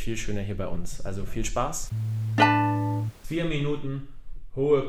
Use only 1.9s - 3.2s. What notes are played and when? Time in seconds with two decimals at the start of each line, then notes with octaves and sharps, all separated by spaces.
1.91 A2
2.38 D4 B4 A5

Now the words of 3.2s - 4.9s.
Vier Minuten, hohe